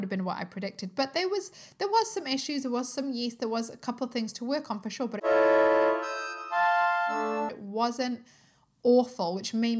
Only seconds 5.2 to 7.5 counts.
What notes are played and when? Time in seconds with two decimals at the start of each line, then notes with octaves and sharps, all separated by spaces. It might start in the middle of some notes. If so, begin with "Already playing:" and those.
5.23 E4 F4 A4 C#5 D#5 E5
6.02 D#6 E6 G6
6.52 F5 A5 C6
7.09 A3 D4 E6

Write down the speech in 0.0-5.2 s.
have been what I predicted. But there was there was some issues, there was some yeast, there was a couple of things to work on for sure, but